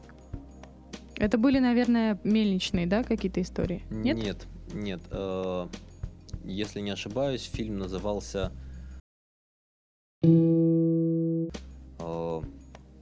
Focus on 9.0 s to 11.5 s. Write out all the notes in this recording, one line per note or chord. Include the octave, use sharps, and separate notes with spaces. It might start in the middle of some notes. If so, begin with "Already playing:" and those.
E3